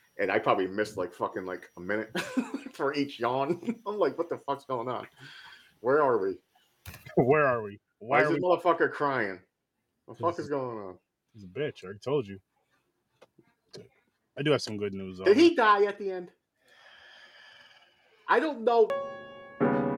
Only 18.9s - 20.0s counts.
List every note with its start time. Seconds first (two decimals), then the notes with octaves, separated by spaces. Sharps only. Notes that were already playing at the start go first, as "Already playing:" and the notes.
Already playing: C#5
19.60 D#2 C#3 G3 B3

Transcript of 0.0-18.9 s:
and I probably missed like fucking like a minute for each yawn. I'm like, what the fuck's going on? Where are we? where are we? Why, Why is this we? motherfucker crying? What the fuck is going on? He's a bitch. I already told you. I do have some good news. Though. Did he die at the end? I don't know.